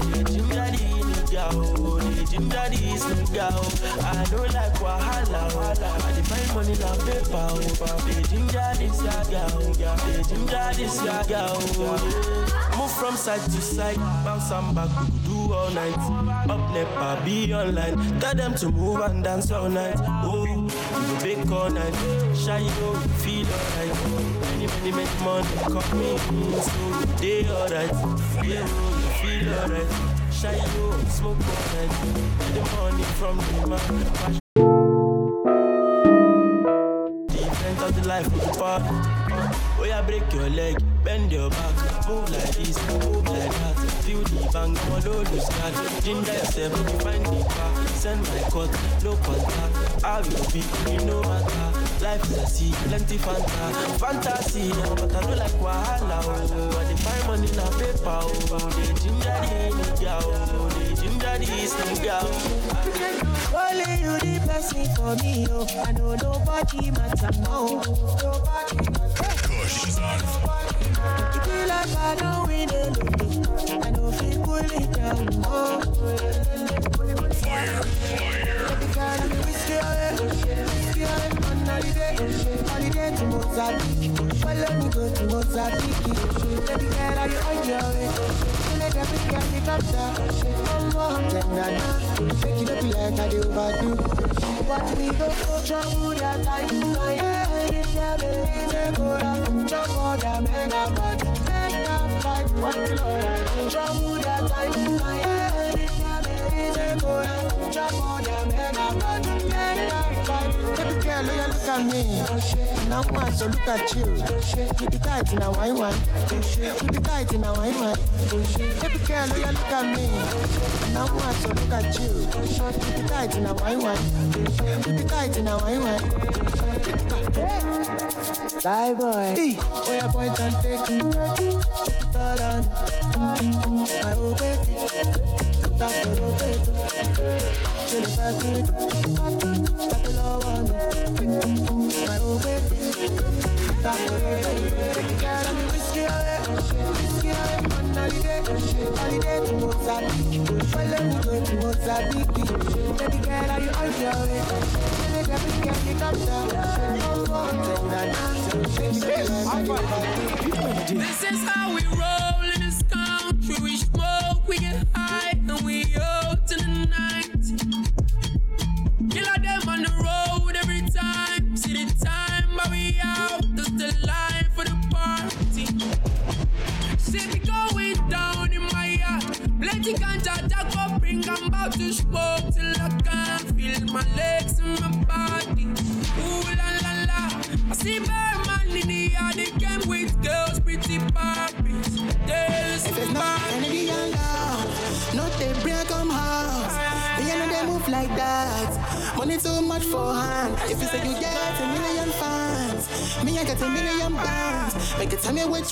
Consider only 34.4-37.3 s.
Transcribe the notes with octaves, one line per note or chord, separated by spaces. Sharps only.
A#2 C#3 A#3 F4 A4
B3 F#4 D#5 E5
G3 G#3 D4 E4
B4 E5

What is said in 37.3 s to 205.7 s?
the event of the life of the park. Oh yeah, break your leg, bend your back, move like this, move like that. Feel the bang, load the scat. Ginger you find the car. Send my cut, no contact. How you be, you know matter. Life is a sea, plenty fanta, fantasy. But I don't like wahala, oh. I dey find money in a paper, oh. They ginger the nigga, oh. They ginger this nigga, oh. Only you the person for me, oh. I know nobody matter now. Nobody matter. Kush on You feel like I know we the lotto. I know fi pull it down, oh. fire, fire. Whiskey whiskey holiday, holiday to Mozambique. Follow me go to Mozambique. Baby girl, are you on your way? Let up that. One more, then I know. Make you look like I do overdo. But we go for trouble that I do. Yeah, is a go down. Trouble that make a fight, make a fight. One kilo, trouble that I. Yeah, Girl, oh, you look at me. Now man, so look at you. You be tight in a wine wine. You be tight in a wine wine. Baby girl, oh, you look at me. Now man, so look at you. You be tight in a wine wine. You be tight in a wine wine. Bye boy. Hey, oh yeah, boy, don't take me. My old baby. That's the old baby. Till the back to it. That's the low one. My old baby. That's the old baby. Girl, I'm whiskey away. Whiskey away. On holiday. Holiday to Mozambique. Follow me go to Mozambique. Baby girl, are you on your way? Baby girl, baby girl, you come down. Then I dance. Baby girl, are you Too much for hand. If you say you get a million fans, me I get a million bands. Make it tell me which